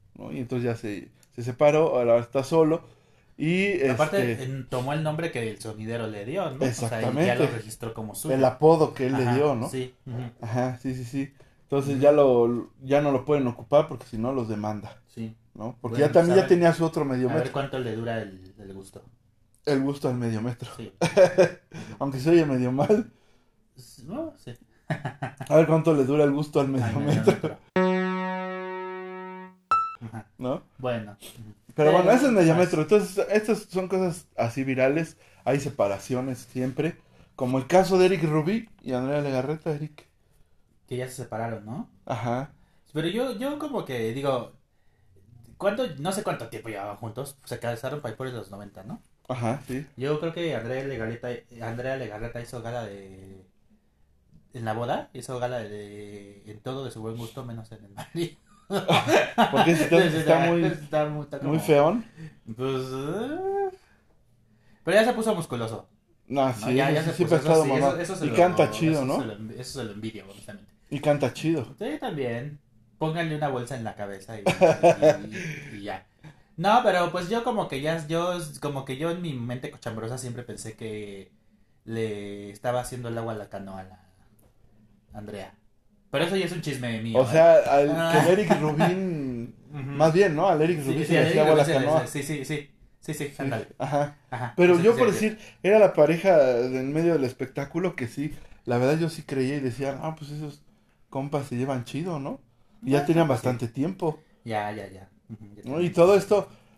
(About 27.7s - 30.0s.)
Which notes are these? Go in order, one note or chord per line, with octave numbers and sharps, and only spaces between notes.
F#3
E6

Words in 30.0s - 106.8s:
Ajá. ¿no? Bueno. Pero bueno, ese es mediometro. pues, Entonces, estas son cosas así virales. Hay separaciones siempre. Como el caso de Eric Rubí y Andrea Legarreta, Eric. Que ya se separaron, ¿no? Ajá. Pero yo, yo como que digo, ¿cuánto, no sé cuánto tiempo llevaban juntos? Se casaron para ir por los 90, ¿no? Ajá, sí. Yo creo que Andrea Legarreta, Andrea Legarreta hizo gala de... En la boda, hizo gala de... En todo de su buen gusto, menos en el marido. Porque está- está muy- Está muy, está como- Muy feón. Pues... eh, Pero ya se puso musculoso. No, ¿no? sí, ya, ya sí, se puso, eso sí, eso- eso se Y lo- canta chido, eso ¿no? se lo- eso se lo envidio, honestamente. Y canta chido. Sí, también. Pónganle una bolsa en la cabeza y, y- y ya. No, pero pues yo como que ya, yo como que yo en mi mente cochambrosa siempre pensé que le estaba haciendo el agua a la canoa a la Andrea. Pero eso ya es un chisme mío. O ¿eh? sea, al, Ah. que el Eric Rubin, más bien, ¿no? Al Eric Rubin sí, se le hacía agua la canoa. Sí, sí, sí. Sí, sí, Sí. Ajá. Ajá. Pero yo por decir, era la pareja en medio del espectáculo que sí, la verdad yo sí creía y decía, ah, pues esos compas se llevan chido, ¿no? Y ya Bueno, tenían pues bastante tiempo. Ya, ya, ya. Ya Y todo esto